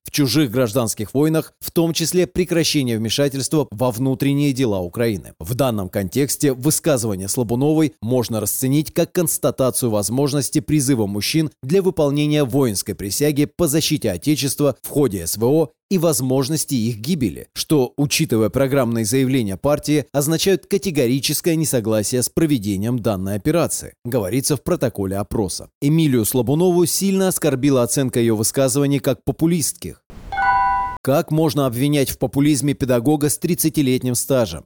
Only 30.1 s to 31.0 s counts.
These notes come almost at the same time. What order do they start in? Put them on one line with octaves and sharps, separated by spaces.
G5 F#6 B5